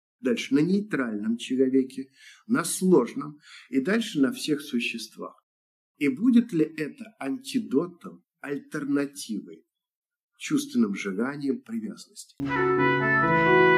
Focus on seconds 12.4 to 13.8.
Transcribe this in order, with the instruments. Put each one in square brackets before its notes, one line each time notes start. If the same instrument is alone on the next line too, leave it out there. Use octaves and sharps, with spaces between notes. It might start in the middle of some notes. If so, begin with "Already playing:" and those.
Already playing: [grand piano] C#3
[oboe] B4
[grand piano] F#4 [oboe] A4
[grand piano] C#3 [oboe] B4
[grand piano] A3 [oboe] A4
[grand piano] E3 [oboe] B4
[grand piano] F#4